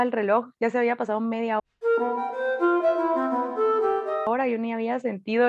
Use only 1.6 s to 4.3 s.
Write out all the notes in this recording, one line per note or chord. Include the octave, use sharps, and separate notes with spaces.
A#4
B3
G5
C5
F4
E5
E4
C4
B3
A4
G4
D#5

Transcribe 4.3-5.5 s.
hora, yo ni había sentido